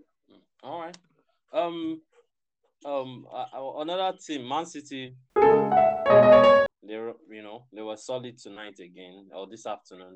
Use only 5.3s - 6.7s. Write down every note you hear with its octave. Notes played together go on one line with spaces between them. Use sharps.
G#4
C#3 G#3 A4
F#5
E5
C#5
B2 G#3 D#5
D#5
C#5
C#5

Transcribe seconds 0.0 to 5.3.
All right. Um, um, uh, another team, Man City.